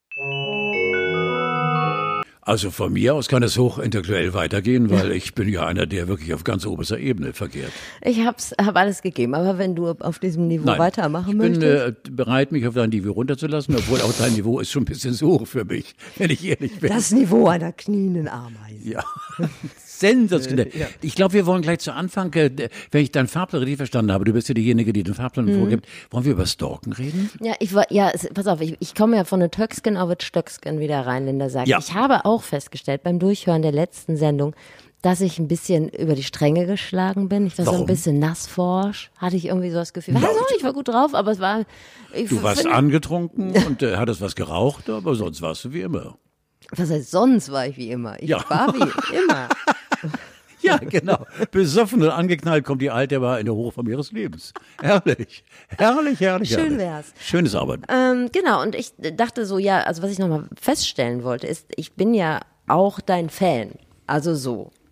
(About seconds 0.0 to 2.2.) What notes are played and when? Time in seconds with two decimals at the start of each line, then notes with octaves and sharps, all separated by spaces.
0.11 E7
0.18 C#3
0.32 F#7
0.45 G#3
0.53 E7
0.73 F#2 C#7
0.93 F#6
1.00 E3
1.14 D#6
1.27 B3
1.35 E6
1.55 D#3 D#6
1.71 D#6
1.75 C#6
1.83 G#2
1.96 D#6